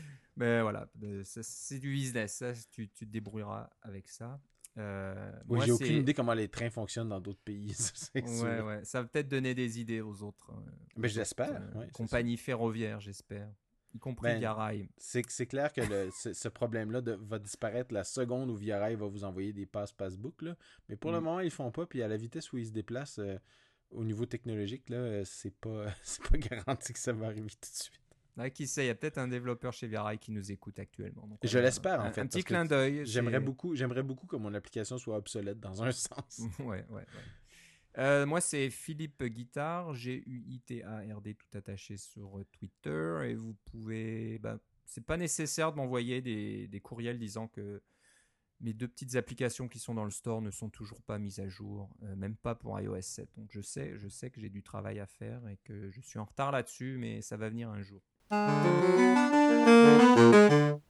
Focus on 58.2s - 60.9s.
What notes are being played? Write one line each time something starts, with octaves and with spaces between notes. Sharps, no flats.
G#3
D3
F3
F#3
B3
D4
D4
A#3
A#3
D3
B3
A#2
G#3
D3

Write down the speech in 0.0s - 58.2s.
Mais voilà, c'est du business. Ça, tu, tu te débrouilleras avec ça. Euh, Oui, moi, j'ai aucune idée comment les trains fonctionnent dans d'autres pays. ça, c'est sûr. Ouais, ouais. Ça va peut-être donner des idées aux autres. euh, Mais je l'espère. euh, ouais, c'est compagnies ferroviaires, j'espère. Y compris Ben, Garay. C'est c'est clair que le- ce, ce problème-là de- va disparaître la seconde où Rail va vous envoyer des passes passbook. Là. Mais pour le Mm. moment, ils font pas. Puis à la vitesse où ils se déplacent euh, au niveau technologique, là, euh, c'est pas, c'est pas garanti que ça va arriver tout de suite. Ah, qui sait, il y a peut-être un développeur chez Garay qui nous écoute actuellement. Donc, Je l'espère, en un- fait, Un petit clin d'œil. J'aimerais c'est- beaucoup, j'aimerais beaucoup que mon application soit obsolète dans un sens. ouais, ouais, ouais. Euh, moi, c'est Philippe Guitard, G-U-I-T-A-R-D, tout attaché sur Twitter. Et vous pouvez. Bah, c'est pas nécessaire de m'envoyer des, des courriels disant que mes deux petites applications qui sont dans le store ne sont toujours pas mises à jour, euh, même pas pour iOS 7. Donc je sais, je sais que j'ai du travail à faire et que je suis en retard là-dessus, mais ça va venir un jour.